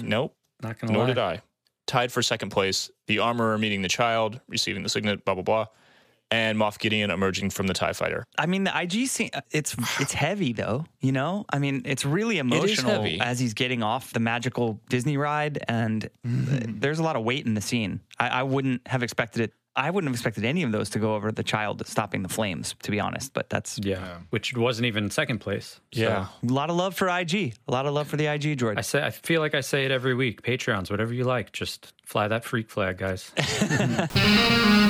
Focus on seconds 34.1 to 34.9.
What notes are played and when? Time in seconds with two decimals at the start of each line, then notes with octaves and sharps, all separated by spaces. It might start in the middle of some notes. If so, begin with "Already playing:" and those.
34.16 G3
34.24 G#3
34.37 A#3
34.50 A#3
34.63 G#3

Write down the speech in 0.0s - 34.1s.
Nope. Not gonna lie. Nor lie. did I. Tied for second place, the armorer meeting the child, receiving the signet, blah, blah, blah, and Moff Gideon emerging from the TIE fighter. I mean, the IG scene, it's it's heavy though, you know? I mean, it's really emotional heavy. as he's getting off the magical Disney ride, and Mm-hmm. there's a lot of weight in the scene. I, I wouldn't have expected it. I wouldn't have expected any of those to go over the child stopping the flames, to be honest, but that's Yeah. Which wasn't even second place. So Yeah. a lot of love for IG. A lot of love for the IG droid. I say I feel like I say it every week. Patreons, whatever you like, just fly that freak flag, guys.